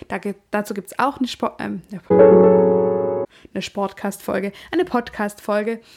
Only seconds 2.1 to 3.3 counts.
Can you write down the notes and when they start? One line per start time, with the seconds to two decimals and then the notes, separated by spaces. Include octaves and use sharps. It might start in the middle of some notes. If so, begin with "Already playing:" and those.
Already playing: F#2 A2 G#4 B4
2.19 A4 C#5
2.31 F#3
2.43 A4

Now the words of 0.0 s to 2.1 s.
Da, dazu gibt es auch eine, Sport, ähm,